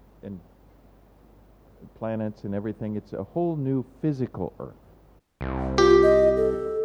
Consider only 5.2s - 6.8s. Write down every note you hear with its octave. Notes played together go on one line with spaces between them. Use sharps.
C2
F4 G4
D#5
A4